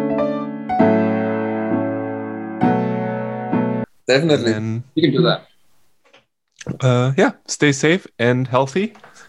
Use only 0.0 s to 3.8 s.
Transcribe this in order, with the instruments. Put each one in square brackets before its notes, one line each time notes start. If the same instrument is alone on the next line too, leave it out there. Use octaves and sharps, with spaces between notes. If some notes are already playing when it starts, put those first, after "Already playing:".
Already playing: [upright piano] D3 A3 C#4
E5
D5
F#5
A2 F#3 A3 C#4 E5
A2 F#3 A3 C#4
B2 F#3 A3 F#5
B2 F#3 A3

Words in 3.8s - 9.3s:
definitely. then, you can do that. uh, yeah, stay safe and healthy.